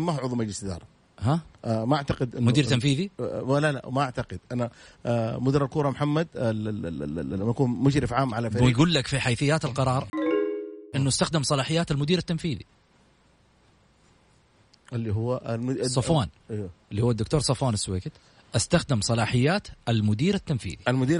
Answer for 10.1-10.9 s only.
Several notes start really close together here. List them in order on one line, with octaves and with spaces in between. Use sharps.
D#4 C#5 B4 E4 G#4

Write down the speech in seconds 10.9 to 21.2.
إنه استخدم صلاحيات المدير التنفيذي. اللي هو المد... صفوان. أيوه اللي هو الدكتور صفوان السويكت. أستخدم صلاحيات المدير التنفيذي. المدير